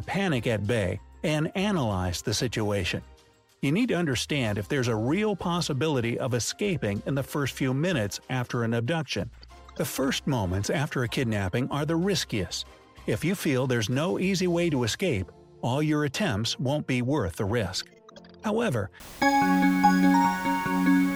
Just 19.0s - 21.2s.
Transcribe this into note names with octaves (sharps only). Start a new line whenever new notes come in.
C#4 G#5
F#3
C#4
F#3 G#5
C#4
A#5
F#3
C#4
F#3
C#4